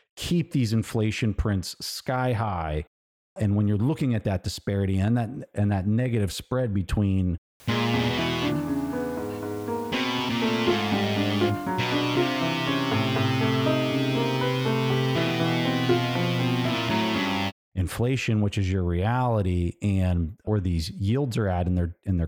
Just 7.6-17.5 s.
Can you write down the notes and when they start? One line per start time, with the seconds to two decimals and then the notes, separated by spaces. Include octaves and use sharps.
7.68 A#2 G#3
7.93 E2 C3
8.06 B2
8.17 E3
8.42 D4
8.67 C#3
8.93 B3
9.17 G#2
9.42 G#2
9.67 A#3
9.92 B2 C4
10.18 C3
10.30 A#2
10.42 A3
10.67 G#2 F4
10.92 G3
11.16 D4
11.41 F4
11.66 F#3
11.79 B2
11.92 D4
12.16 C3 F4
12.41 E3
12.67 C#4
12.91 A2
13.16 A2
13.41 A3
13.66 D#4
13.90 C#3
14.15 A#3
14.41 B4
14.65 A3
14.90 G4
15.15 B2 E3
15.40 E3
15.65 C4
15.89 F4
16.15 F3
16.39 C4
16.65 A#2 E4
16.89 A2 F#3
17.14 G2 C#4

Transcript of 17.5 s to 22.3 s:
inflation, which is your reality, and where these yields are at in their in their